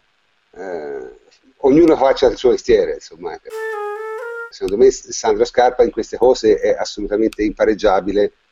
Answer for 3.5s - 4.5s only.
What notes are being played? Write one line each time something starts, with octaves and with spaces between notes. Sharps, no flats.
A4
G#4
A4
C5
A#4